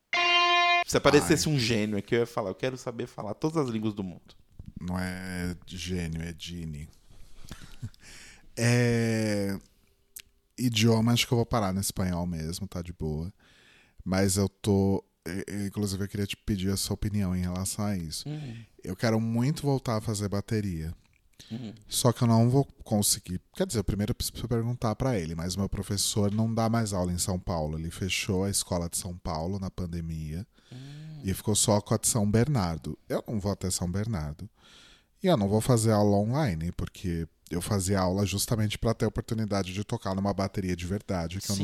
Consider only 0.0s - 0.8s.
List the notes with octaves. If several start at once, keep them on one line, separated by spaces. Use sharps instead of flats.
F5 C6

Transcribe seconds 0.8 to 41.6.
Se aparecesse um gênio aqui, eu ia falar, eu quero saber falar todas as línguas do mundo. Não é gênio, é Genie. É... Idioma, acho que eu vou parar no espanhol mesmo, tá de boa. Mas eu tô. Inclusive, eu queria te pedir a sua opinião em relação a isso. Eu quero muito voltar a fazer bateria. Só que eu não vou conseguir. Quer dizer, primeiro eu preciso perguntar pra ele, mas meu professor não dá mais aula em São Paulo. Ele fechou a escola de São Paulo na pandemia e ficou só com a de São Bernardo. Eu não vou até São Bernardo. E eu não vou fazer aula online, porque eu fazia aula justamente para ter a oportunidade de tocar numa bateria de verdade que eu Sim.